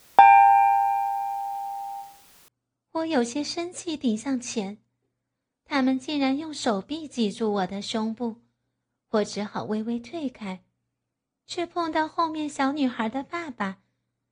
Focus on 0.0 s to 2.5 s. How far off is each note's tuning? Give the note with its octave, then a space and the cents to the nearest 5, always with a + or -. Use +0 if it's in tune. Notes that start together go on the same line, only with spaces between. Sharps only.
G5 +25 A#5 -45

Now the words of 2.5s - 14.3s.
我有些生气，顶向前，他们竟然用手臂挤住我的胸部，我只好微微退开，却碰到后面小女孩的爸爸。